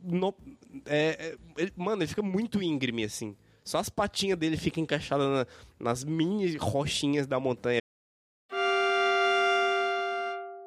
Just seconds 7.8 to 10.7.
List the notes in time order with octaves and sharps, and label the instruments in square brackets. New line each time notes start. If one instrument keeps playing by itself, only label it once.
[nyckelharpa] G4 F5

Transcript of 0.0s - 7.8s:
no- é, é, ele- mano, ele fica muito íngreme, assim. Só as patinhas dele ficam encaixadas na- nas mini rochinhas da montanha.